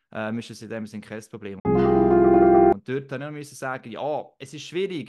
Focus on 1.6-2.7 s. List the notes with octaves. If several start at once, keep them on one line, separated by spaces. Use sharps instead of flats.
C2 C3 F3 G#4
F4
G4
E4
F4
G4
F4
G4
G4